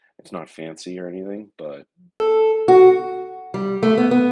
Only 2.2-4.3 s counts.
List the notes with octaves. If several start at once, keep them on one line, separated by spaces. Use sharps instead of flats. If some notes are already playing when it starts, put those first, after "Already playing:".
Already playing: A4
F#4
G3
A3
B3
B3